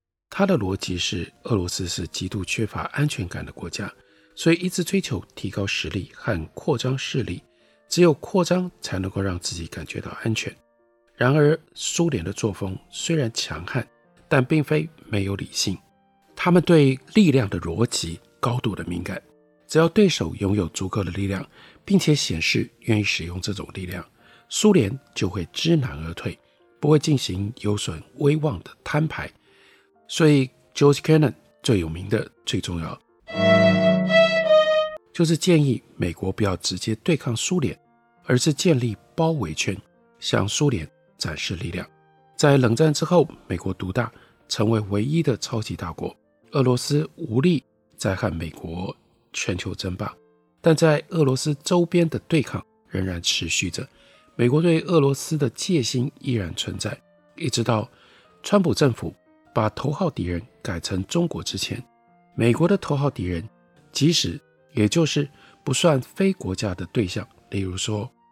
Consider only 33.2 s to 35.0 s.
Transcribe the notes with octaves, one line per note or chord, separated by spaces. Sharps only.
G#2 D#3 F#3 E5
E5
D#5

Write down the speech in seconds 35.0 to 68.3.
就是建议美国不要直接对抗苏联，而是建立包围圈，向苏联展示力量。在冷战之后，美国独大，成为唯一的超级大国，俄罗斯无力再和美国。全球争霸，但在俄罗斯周边的对抗仍然持续着。美国对俄罗斯的戒心依然存在，一直到川普政府把头号敌人改成中国之前，美国的头号敌人，即使也就是不算非国家的对象，例如说